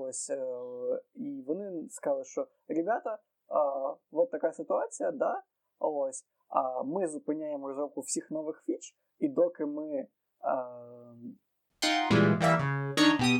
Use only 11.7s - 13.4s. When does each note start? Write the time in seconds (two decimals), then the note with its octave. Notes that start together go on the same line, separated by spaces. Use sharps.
11.82 D#4 F4 F#5 G5 C6
12.10 A#2 E3 G3 G#3
12.40 E3 G3 A#3 E5
12.59 C#3
12.97 D#3 D4 C#5 D#5 A#5 C#7
13.19 B2 G4 D#6